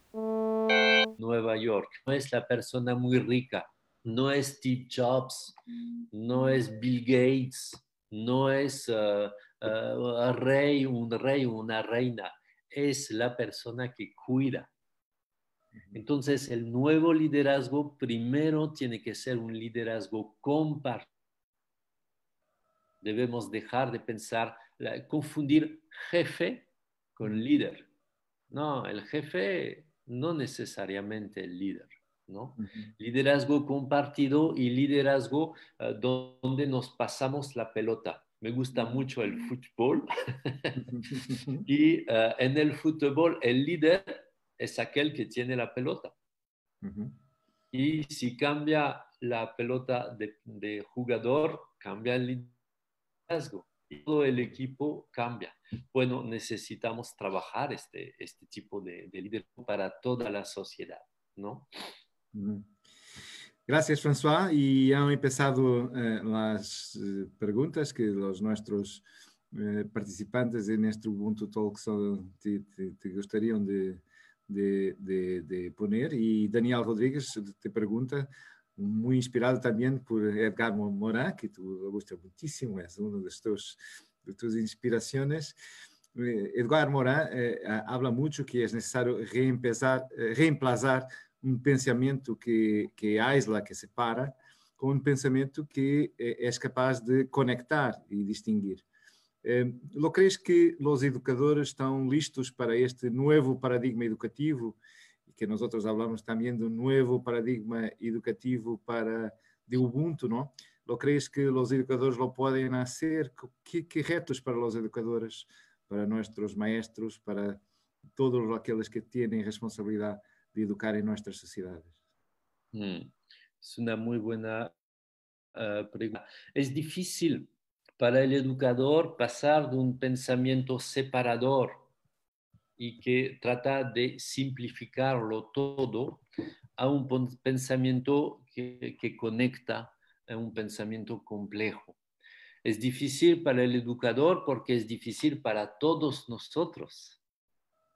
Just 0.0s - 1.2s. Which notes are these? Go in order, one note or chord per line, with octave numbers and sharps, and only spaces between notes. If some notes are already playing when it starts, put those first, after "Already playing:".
A3
C5 F#5 G5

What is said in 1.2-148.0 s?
Nueva York, no es la persona muy rica, no es Steve Jobs, no es Bill Gates, no es uh, uh, rey, un rey, una reina, es la persona que cuida. Entonces, el nuevo liderazgo primero tiene que ser un liderazgo compartido. Debemos dejar de pensar, confundir jefe con líder. No, el jefe no necesariamente el líder. ¿no? Liderazgo compartido y liderazgo eh, donde nos pasamos la pelota. Me gusta mucho el fútbol y eh, en el fútbol el líder es aquel que tiene la pelota. Y si cambia la pelota de, jugador, cambia el liderazgo. Y todo el equipo cambia. Bueno, necesitamos trabajar este, este tipo de, de liderazgo para toda la sociedad, ¿no? Gracias, François. Y han empezado eh, las eh, preguntas que los nuestros eh, participantes en este Ubuntu Talk te, te, gustarían de, de, poner. Y Daniel Rodríguez te pregunta, muy inspirado también por Edgar Morin, que tú gusta muchísimo, es una de de tus inspiraciones. Edgar Morin habla mucho que es necesario reemplazar um pensamento que, que aísla, que separa, com um pensamento que é, capaz de conectar e distinguir. Eh, ¿Lo crees que os educadores estão listos para este novo paradigma educativo? E que nós falamos também um novo paradigma educativo para de Ubuntu, não? ¿Lo crees que os educadores lo podem hacer? Que, que retos para os educadores, para nossos maestros, para todos aqueles que têm responsabilidade educar en nuestras sociedades? Mm, es una muy buena uh, pregunta. Es difícil para el educador pasar de un pensamiento separador y que trata de simplificarlo todo a un pensamiento que, que conecta, a un pensamiento complejo. Es difícil para el educador porque es difícil para todos nosotros